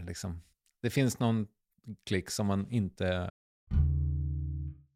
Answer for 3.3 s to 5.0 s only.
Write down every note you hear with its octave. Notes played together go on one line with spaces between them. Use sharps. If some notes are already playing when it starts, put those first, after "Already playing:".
D#2 C#3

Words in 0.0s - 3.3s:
liksom... Det finns någon klick som man inte